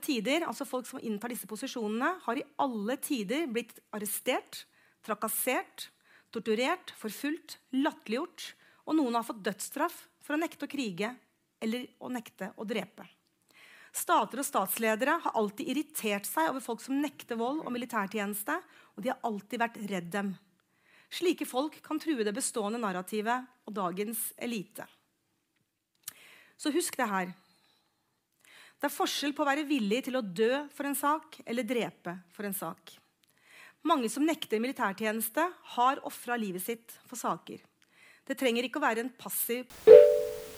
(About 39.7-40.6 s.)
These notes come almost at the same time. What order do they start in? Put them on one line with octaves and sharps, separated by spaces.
A4 B4 D5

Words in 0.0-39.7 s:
tider, altså folk som inntar disse posisjonene, har i alle tider blitt arrestert, trakassert, torturert, forfulgt, latterliggjort, og noen har fått dødsstraff for å nekte å krige eller å nekte å drepe. Stater og statsledere har alltid irritert seg over folk som nekter vold og militærtjeneste, og de har alltid vært redd dem. Slike folk kan true det bestående narrativet og dagens elite. Så husk det her. Det er forskjell på å være villig til å dø for en sak eller drepe for en sak. Mange som nekter militærtjeneste, har ofra livet sitt for saker. Det trenger ikke å være en passiv